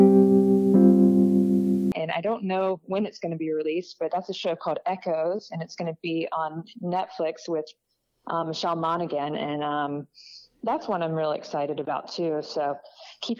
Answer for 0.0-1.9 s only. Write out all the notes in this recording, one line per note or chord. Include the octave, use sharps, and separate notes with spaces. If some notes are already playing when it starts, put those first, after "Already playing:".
Already playing: G3 C4 G4
G3 C4 F4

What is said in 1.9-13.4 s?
And I don't know when it's going to be released, but that's a show called Echoes, and it's going to be on Netflix with um, Michelle Monaghan. And um, that's one I'm really excited about too. So keep